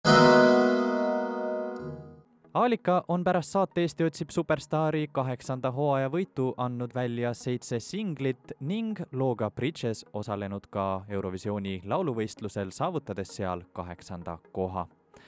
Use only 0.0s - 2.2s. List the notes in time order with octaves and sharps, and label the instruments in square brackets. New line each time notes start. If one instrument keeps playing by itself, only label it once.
[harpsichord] G#3 A#3 B3 F#4 D#5 E5